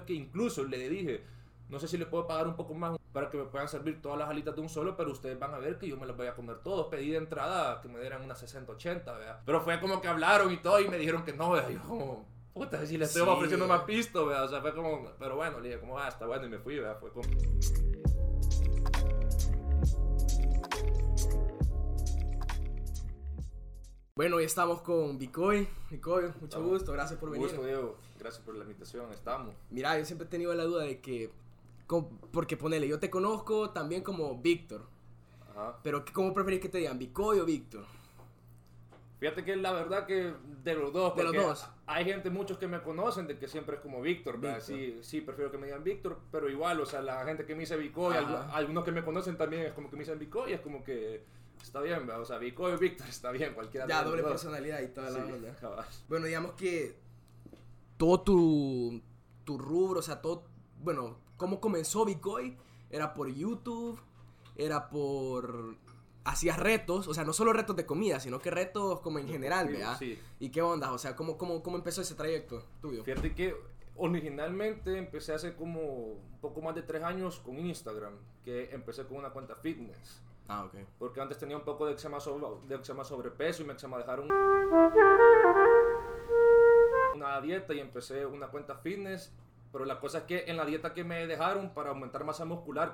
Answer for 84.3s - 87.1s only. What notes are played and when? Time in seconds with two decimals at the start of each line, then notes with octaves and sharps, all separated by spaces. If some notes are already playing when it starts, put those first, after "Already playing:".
Already playing: G4
84.70 E4
84.95 A4
85.01 G4
85.18 A#4
85.33 A4
85.44 F4
85.54 G4
85.65 A#4
86.29 A#4
86.91 C5